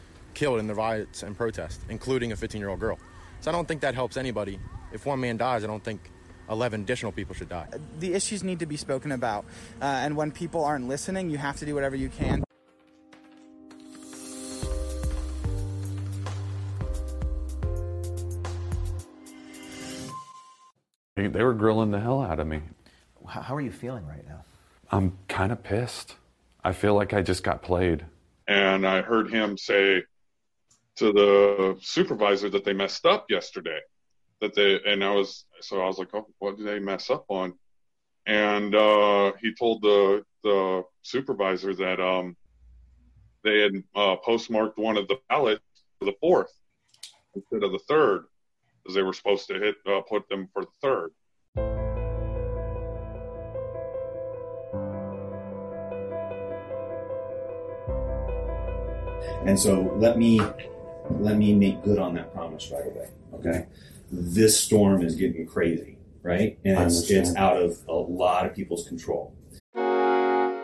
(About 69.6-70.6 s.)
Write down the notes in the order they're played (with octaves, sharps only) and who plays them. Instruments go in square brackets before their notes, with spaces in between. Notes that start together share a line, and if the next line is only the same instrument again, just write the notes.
[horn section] A#3 C#4 F#4 G#4 A#4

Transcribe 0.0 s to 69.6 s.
killed in the riots and protests, including a 15-year-old girl. So I don't think that helps anybody. If one man dies, I don't think 11 additional people should die. The issues need to be spoken about, uh, and when people aren't listening, you have to do whatever you can. They they were grilling the hell out of me. How how are you feeling right now? I'm kind of pissed. I feel like I just got played. and I heard him say to the supervisor that they messed up yesterday. That they and I was so I was like, oh, what did they mess up on? And uh, he told the the supervisor that um, they had uh, postmarked one of the ballots for the fourth instead of the third, because they were supposed to hit uh, put them for the third. And so let me let me make good on that promise right away. Okay. This storm is getting crazy, right? And it's, understand. it's out of a lot of people's control.